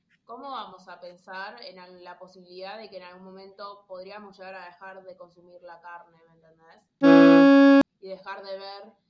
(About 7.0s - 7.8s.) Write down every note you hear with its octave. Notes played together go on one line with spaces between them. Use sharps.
E3 C#4